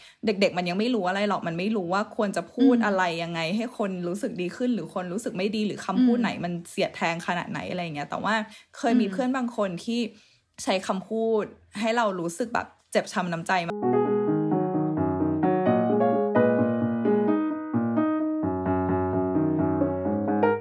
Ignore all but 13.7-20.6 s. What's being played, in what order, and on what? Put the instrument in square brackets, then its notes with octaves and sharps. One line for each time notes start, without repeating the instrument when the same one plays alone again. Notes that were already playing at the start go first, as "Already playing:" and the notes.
Already playing: [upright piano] G#3
B2 F#4
G#4
G#3
D#3
F#3
D#3
F#2
D#3
F#3
A#2 D#5 F#5
G#3
C#5 F5
G#3
A#2 B4 D#5
A#2
A#2
G#3
D#4
D#4
A#2
D#4
D#4
F#2
F#2
F#2
F#2
D#3
F#2
C#4
G#2
G#2
A#4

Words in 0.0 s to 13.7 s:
เด็ก ๆ มันยังไม่รู้อะไรหรอกมันไม่รู้ว่าควรจะพูดอะไรยังไง ให้คนรู้สึกดีขึ้น หรือคนรู้สึกไม่ดีหรือคำพูดไหนมันเสียดแทงขนาดไหนอะไรเงี้ยแต่ว่าเคยมีเพื่อนบางคนที่ใช้คำพูดให้เรารู้สึกแบบเจ็บช้ำน้ำใจ